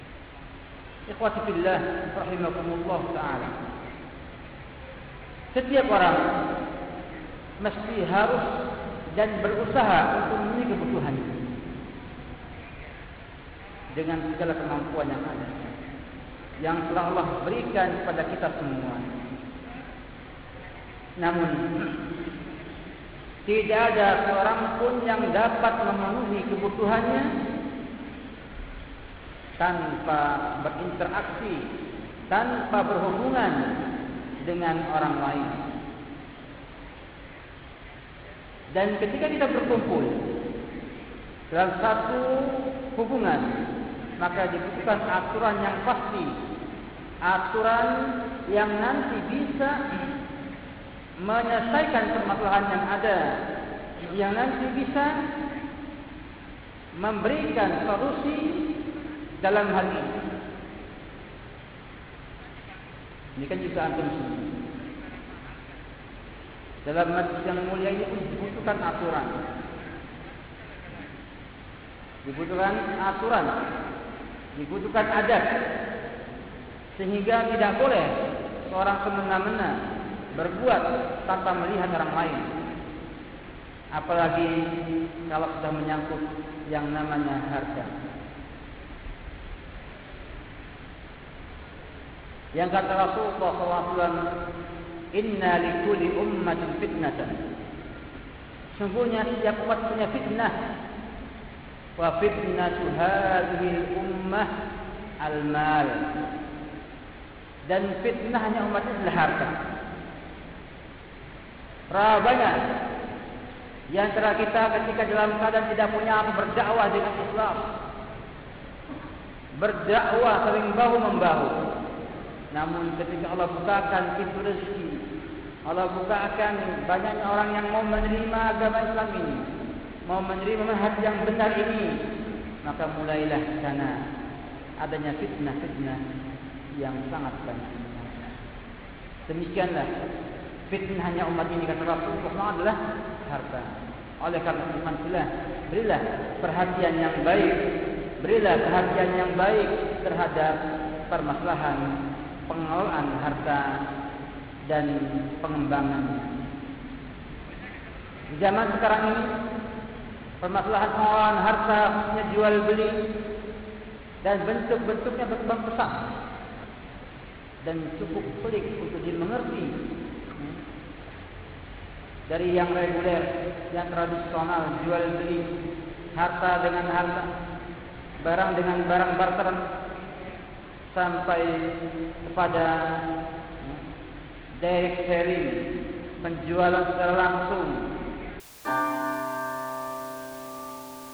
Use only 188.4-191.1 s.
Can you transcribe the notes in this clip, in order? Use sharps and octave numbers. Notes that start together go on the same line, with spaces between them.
C3 D4 G4 D5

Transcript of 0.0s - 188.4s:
Ikhwati fillah rahimakumullah taala. Setiap orang mesti harus dan berusaha untuk memenuhi kebutuhannya dengan segala kemampuan yang ada yang telah Allah berikan kepada kita semua. Namun tidak ada seorang pun yang dapat memenuhi kebutuhannya tanpa berinteraksi, tanpa berhubungan dengan orang lain. Dan ketika kita berkumpul dalam satu hubungan maka dibutuhkan aturan yang pasti aturan yang nanti bisa menyelesaikan permasalahan yang ada yang nanti bisa memberikan solusi dalam hal ini. Ini kan juga antum dalam majlis yang mulia ini dibutuhkan aturan. Dibutuhkan aturan. Dibutuhkan adat. Sehingga tidak boleh seorang semena-mena berbuat tanpa melihat orang lain. Apalagi kalau sudah menyangkut yang namanya harta yang kata Rasulullah SAW inna likuli ummatin fitnatan. Sungguhnya setiap umat punya fitnah. Wa fitnatu hadhihi ummah al-mal. Dan fitnahnya umat ini adalah harta. Rabanya di antara kita ketika dalam keadaan tidak punya apa berdakwah dengan Islam. Berdakwah saling bahu membahu namun ketika Allah bukakan pintu rezeki Allah bukakan banyaknya orang yang mau menerima agama Islam ini mau menerima manhaj yang benar ini maka mulailah sana adanya fitnah-fitnah yang sangat banyak. Demikianlah fitnahnya umat ini kata Rasulullah adalah harta. Oleh karena iman itulah berilah perhatian yang baik, berilah perhatian yang baik terhadap permasalahan pengelolaan harta dan pengembangan. Di zaman sekarang ini permasalahan pengelolaan harta khususnya jual beli dan bentuk-bentuknya berkembang pesat. Dan cukup pelik untuk dimengerti. Dari yang reguler, yang tradisional, jual beli harta dengan harta, barang dengan barang barteran sampai kepada direct selling, penjualan secara langsung